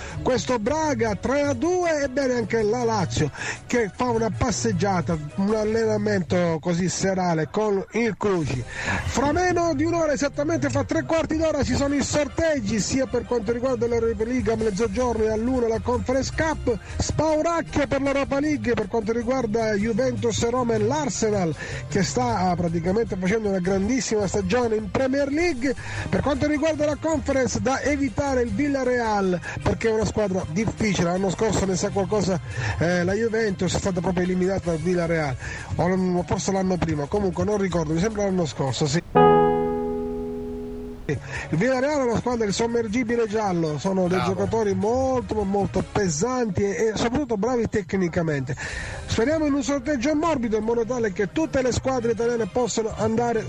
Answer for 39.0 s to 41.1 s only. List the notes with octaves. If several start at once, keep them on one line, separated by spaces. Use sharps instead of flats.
E2 B3 G#4